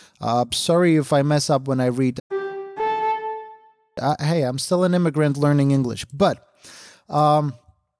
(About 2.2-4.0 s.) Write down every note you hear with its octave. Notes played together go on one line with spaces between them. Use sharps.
G4
A4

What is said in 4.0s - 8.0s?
Uh, hey, I'm still an immigrant learning English. But um,